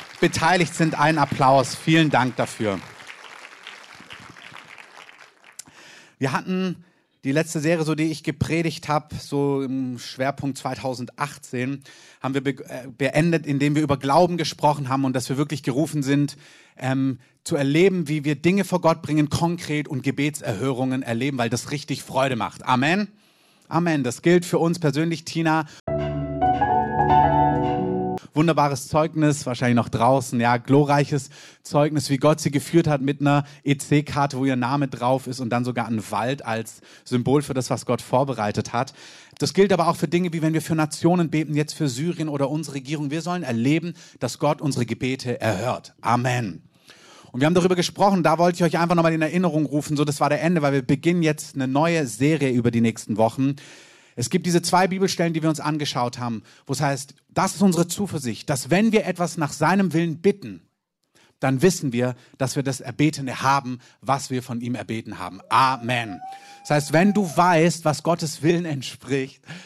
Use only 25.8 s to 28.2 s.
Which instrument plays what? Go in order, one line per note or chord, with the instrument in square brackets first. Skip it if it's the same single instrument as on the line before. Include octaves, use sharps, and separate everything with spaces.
[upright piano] D2 E5
C#3
B2 F#5
G#5
A3 F#5 A5
D2 G#5
F#5 A5
D3 E5 G#5
F#5
B2
F#3